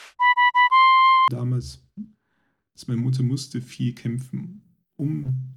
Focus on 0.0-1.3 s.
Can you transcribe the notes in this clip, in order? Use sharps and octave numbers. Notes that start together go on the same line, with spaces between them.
B5
B5
B5
C6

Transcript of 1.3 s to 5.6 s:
damals, dass meine Mutter musste viel kämpfen, um